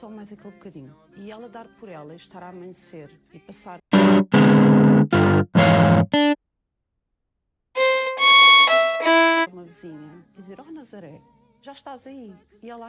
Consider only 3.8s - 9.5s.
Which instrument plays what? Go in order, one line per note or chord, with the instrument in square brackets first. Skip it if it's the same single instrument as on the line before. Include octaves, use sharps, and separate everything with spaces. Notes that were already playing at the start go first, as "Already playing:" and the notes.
[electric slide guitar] F#3 G3 D4
D3 G#3 B3 C4
G2 D3 F4
F2 G#2 E3 C#4 C#5 F5
D4
[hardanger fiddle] C5
C#6
E5
E4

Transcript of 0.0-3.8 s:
só mais aquele bocadinho. E ela dar por ela e estar a amanhecer e passar